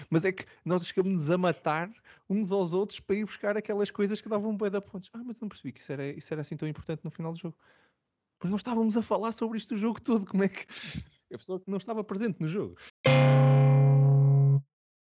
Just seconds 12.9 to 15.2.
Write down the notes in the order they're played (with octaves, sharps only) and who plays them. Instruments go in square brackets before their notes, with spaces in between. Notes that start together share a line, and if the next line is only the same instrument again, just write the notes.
[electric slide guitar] C#3 C5